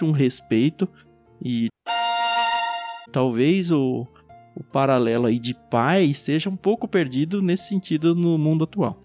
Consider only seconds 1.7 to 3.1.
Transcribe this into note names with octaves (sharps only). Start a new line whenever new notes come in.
F5 A#5